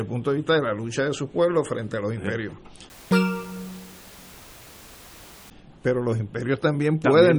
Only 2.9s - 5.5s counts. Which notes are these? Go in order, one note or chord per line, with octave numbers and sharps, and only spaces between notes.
F#3 A#4 D6 F6 E7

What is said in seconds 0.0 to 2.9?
el punto de vista de la lucha de sus pueblos frente a los imperios.